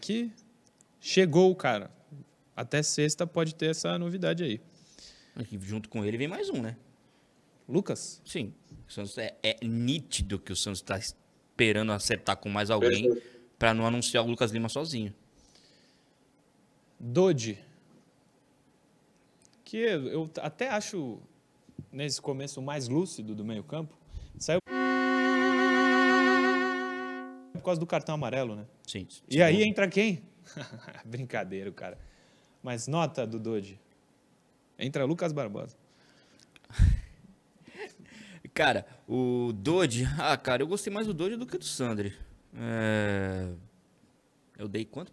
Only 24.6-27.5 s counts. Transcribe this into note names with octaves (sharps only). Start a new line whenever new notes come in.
C4 F#4